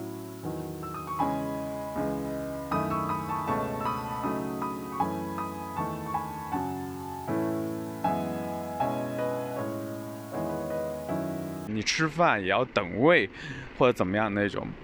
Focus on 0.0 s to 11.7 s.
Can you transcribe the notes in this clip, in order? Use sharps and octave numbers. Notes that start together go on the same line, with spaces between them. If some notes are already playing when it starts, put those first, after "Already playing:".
Already playing: A2 F#3 C#4 E4
E2 D#3 F#3
E6
D#6
C#6
E2 C#3 G#3 C#4 G#5 B5
C#2 C#3 E3 G#3
F#2 D#3 A3 E4 B5 D#6
C#6 E6
B5 D#6
A5 C#6
C#2 B2 A3 C#4 A5 C#6
E6
B5 D#6
C#3 F#3 A3 D#4 B5 D#6
B5 D#6
C#6
F#2 E3 A3 C#4 E4 G#5 B5
B5 D#6
E2 D#3 A3 A5 C#6
C#6
G#5 B5
F#2 C#3 F#3 F#5 A5
A2 E3 A3 C#4 E4
F#2 E3 G#3 B3 E5 G#5
B2 G#3 C#4 E4 E5 G#5
B4 D#5
A2 G#3 C#4 C#5
E2 D#3 G#3 B3 E4 C#5
B4
C#5
B4 D#5
F#2 D#3 F#3 C#4 E4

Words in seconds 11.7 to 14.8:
你吃饭也要等位或者怎么样那种，